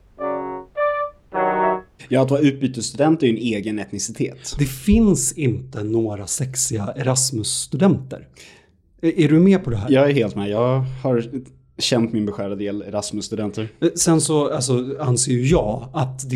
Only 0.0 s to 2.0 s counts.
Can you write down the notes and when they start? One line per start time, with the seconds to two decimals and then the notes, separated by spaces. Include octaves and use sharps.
0.19 F#2 C#3 F#3 D5
0.77 D5
1.33 G2 D#3 F#3
1.63 E5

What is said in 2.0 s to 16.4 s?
Ja, att vara utbytesstudent är ju en egen etnicitet. Det finns inte några sexiga Erasmus-studenter. Är, är du med på det här? Jag är helt med. Jag har känt min beskärda del Erasmus-studenter. Sen så alltså, anser ju jag att det